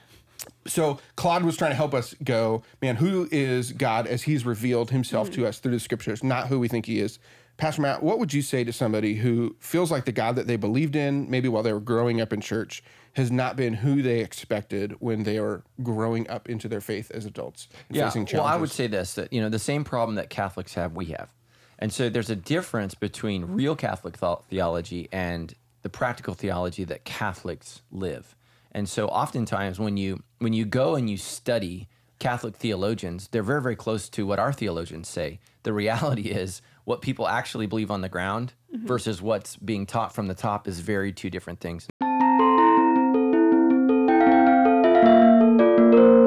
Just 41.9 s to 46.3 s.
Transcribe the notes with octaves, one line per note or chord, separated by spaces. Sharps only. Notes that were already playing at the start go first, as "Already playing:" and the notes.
C4 A5
C4 A#5
A4 C6
E4 A#5
C4
C4
A4
E4
C4
C4
A4
E4 G5
F5
C4 G5
C4 F5
A4
F4 E5
F5
A#3 E5
A#3
A4
F4 D5
A#3
A#4
A#3 C5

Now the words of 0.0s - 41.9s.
So Claude was trying to help us go, man, who is God as He's revealed Himself to hmm. us through the Scriptures, not who we think He is. Pastor Matt, what would you say to somebody who feels like the God that they believed in, maybe while they were growing up in church, has not been who they expected when they are growing up into their faith as adults? Yeah. Well, I would say this that you know the same problem that Catholics have, we have, And so there's a difference between real Catholic th- theology and the practical theology that Catholics live. And so oftentimes when you when you go and you study Catholic theologians, they're very very close to what our theologians say. The reality is what people actually believe on the ground versus what's being taught from the top is very two different things.